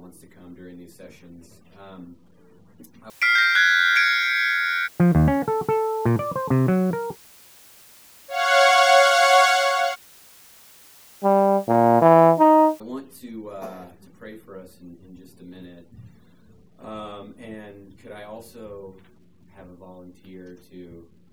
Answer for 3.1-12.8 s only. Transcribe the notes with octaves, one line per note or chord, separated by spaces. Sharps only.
F6 B6 C7 D7
G6 A#6
F#6 G#6
G#6 C#7 D7
F3
D#2
C#4
A4
A4
A#2
D5
C5
C3
F#3
A#4
C#5 F5 F#5 C#6
G3
A#2
E3
D#4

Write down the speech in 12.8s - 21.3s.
want to uh, to pray for us in, in just a minute, um, and could I also have a volunteer to